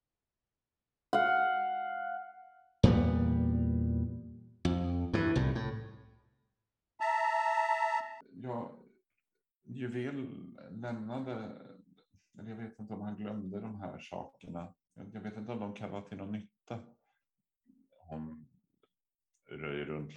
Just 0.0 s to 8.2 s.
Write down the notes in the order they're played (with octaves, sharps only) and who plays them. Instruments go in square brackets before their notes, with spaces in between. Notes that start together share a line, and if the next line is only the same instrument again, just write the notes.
[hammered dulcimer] F5 F#5
[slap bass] E2 A#2 G3 B3
F2
G2 E3
C2 A2
A2
[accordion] E5 A5 A#5